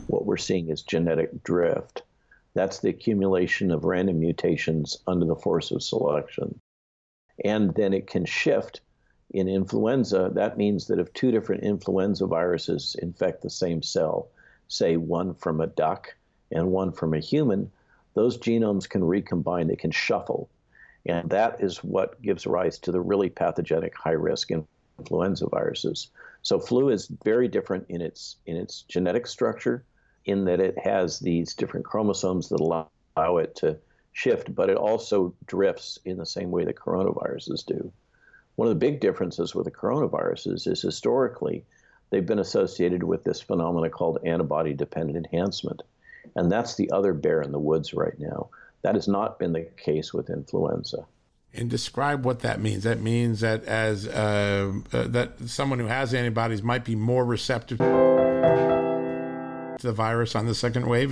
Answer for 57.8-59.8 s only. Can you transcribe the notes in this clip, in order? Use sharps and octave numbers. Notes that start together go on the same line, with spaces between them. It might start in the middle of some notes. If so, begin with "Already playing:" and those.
Already playing: C3 E3
C5
E5
C3 E3 E5
E5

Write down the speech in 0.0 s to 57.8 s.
What we're seeing is genetic drift. That's the accumulation of random mutations under the force of selection. And then it can shift in influenza. That means that if two different influenza viruses infect the same cell, say one from a duck and one from a human, those genomes can recombine, they can shuffle. And that is what gives rise to the really pathogenic high risk influenza viruses. So flu is very different in its in its genetic structure in that it has these different chromosomes that allow, allow it to shift, but it also drifts in the same way that coronaviruses do. One of the big differences with the coronaviruses is historically they've been associated with this phenomenon called antibody dependent enhancement. And that's the other bear in the woods right now. That has not been the case with influenza. And describe what that means. That means that as uh, uh, that someone who has antibodies might be more receptive